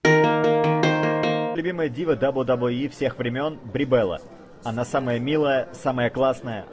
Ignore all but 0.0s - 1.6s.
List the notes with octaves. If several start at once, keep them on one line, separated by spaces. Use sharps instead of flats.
D#3 A#4
A#3
A#3
D#3
D#3 C5
A#3
A#3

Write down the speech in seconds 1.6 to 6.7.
любимая дива WWE всех времен– Брибелла. Она самая милая, самая классная,